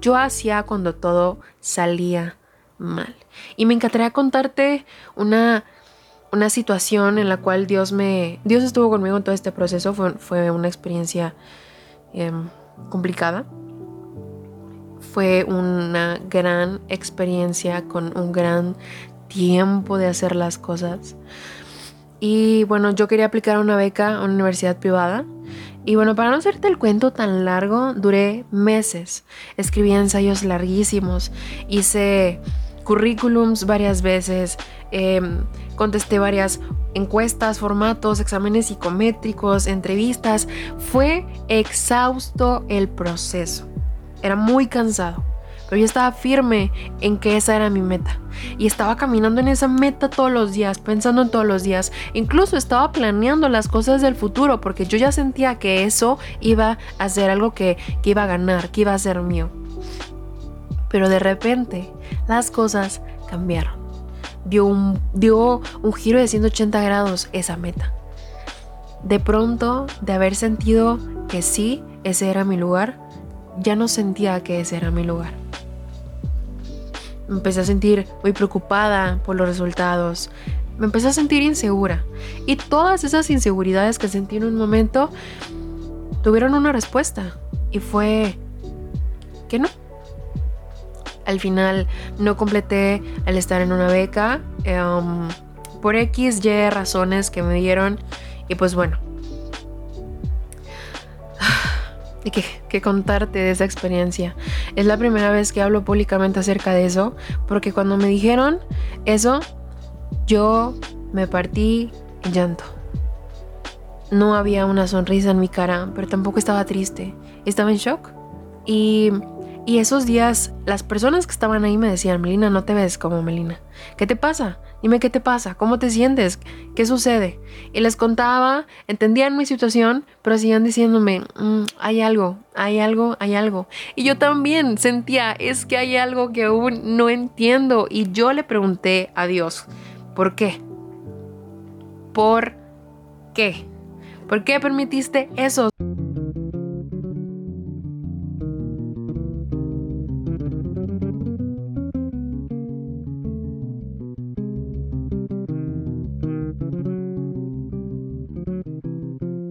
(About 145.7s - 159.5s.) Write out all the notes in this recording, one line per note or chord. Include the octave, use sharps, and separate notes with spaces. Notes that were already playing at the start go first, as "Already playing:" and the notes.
F2 F3
C#3 E3
C#2 D#3
C#3 E3
C#3 F3
C#2
D3 F#3
F#3
D3
F#3
D3
F2
D3
D3
F2
D3
C2 D#3
A#2
A#2
A#2
D#3
C#2 E3
C#2
C3 D#3
C#2
C#2
C3
C#2 E3
D3
C3
D#3
F#2 F3
F#3
F#2
G3
C#3 G3
G#3
F#2 A3
A#3
B2 B3
B2
E2 C#4
E2 C4
C#2 B3
C#3
C#3 A#3
C#3
D#2
C#3
D#2 A3
C#3
B2
C2
B2
B2
C3 G#3
C#2
C#2
C3
C3 G3
C3 G3
C3 D#3
E2
B2
C#2
B2 D#3
C#2
C#3 E3
F3
C#3
F#3
C#3
C#3
C3
C#2
C3 G3
C3
D2
D2
F3
D2 F#3
C3 D#3
C3 E3
C3
C3 F3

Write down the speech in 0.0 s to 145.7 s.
yo hacía cuando todo salía mal. Y me encantaría contarte una una situación en la cual Dios me... Dios estuvo conmigo en todo este proceso. Fue, fue una experiencia em, complicada. Fue una gran experiencia con un gran tiempo de hacer las cosas. Y bueno, yo quería aplicar una beca a una universidad privada. Y bueno, para no hacerte el cuento tan largo, duré meses. Escribí ensayos larguísimos. Hice currículums varias veces, em, contesté varias encuestas, formatos, exámenes psicométricos, entrevistas. Fue exhausto el proceso. Era muy cansado, pero yo estaba firme en que esa era mi meta. Y estaba caminando en esa meta todos los días, pensando en todos los días. Incluso estaba planeando las cosas del futuro porque yo ya sentía que eso iba a ser algo que, que iba a ganar, que iba a ser mío. Pero de repente las cosas cambiaron. Dio un, dio un giro de 180 grados esa meta. De pronto, de haber sentido que sí, ese era mi lugar, ya no sentía que ese era mi lugar. Me empecé a sentir muy preocupada por los resultados. Me empecé a sentir insegura. Y todas esas inseguridades que sentí en un momento tuvieron una respuesta. Y fue que no al final no completé al estar en una beca em, por X, Y razones que me dieron y pues bueno. Que, que, contarte de esa experiencia. Es la primera vez que hablo públicamente acerca de eso, porque cuando me dijeron eso, yo me partí llanto. No había una sonrisa en mi cara, pero tampoco estaba triste. Estaba en shock. Y y esos días las personas que estaban ahí me decían, Melina, no te ves como Melina. ¿Qué te pasa? Dime qué te pasa, cómo te sientes, qué sucede. Y les contaba, entendían mi situación, pero siguen diciéndome, mm, hay algo, hay algo, hay algo. Y yo también sentía, es que hay algo que aún no entiendo. Y yo le pregunté a Dios, ¿por qué? ¿Por qué? ¿Por qué permitiste eso?